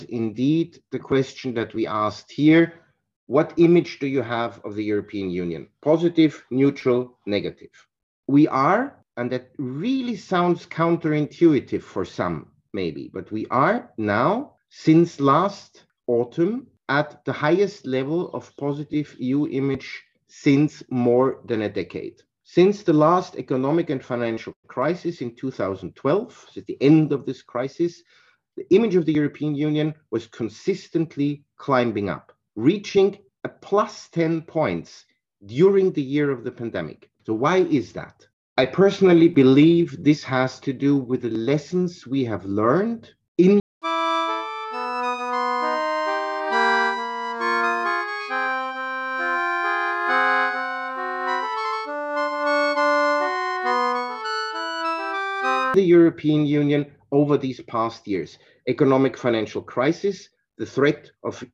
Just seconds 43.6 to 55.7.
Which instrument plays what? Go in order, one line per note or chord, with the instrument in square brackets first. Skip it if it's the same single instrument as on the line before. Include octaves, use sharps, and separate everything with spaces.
[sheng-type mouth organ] E4 D6
A4
B3 E6
D#6
B3
C6
D#4
G4
A#3 B5
A#3
F4 C#6
D#6
G#4 C#6
C#6
G#5
C4 G5
C4
F4
G#4
C4 F#5
C4
F#4
B5
A4
C#6
C6
C#6
D4
C6
D4
C#6
D4 C6
F#4
B3 C6
C#6
A4
F#6
E4 F#6
E6
G4
D6
C4 D#6